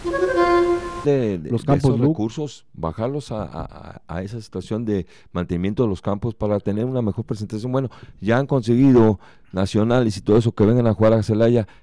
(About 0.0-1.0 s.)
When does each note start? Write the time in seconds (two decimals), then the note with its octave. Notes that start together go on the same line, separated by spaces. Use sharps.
0.04 F4
0.12 C#5
0.20 F#4
0.27 C5
0.35 F4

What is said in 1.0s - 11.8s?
de, de- los de campos esos look. recursos, bajarlos a, a- esa situación de mantenimiento de los campos para tener una mejor presentación. Bueno, ya han conseguido nacionales y todo eso que vengan a jugar a Celaya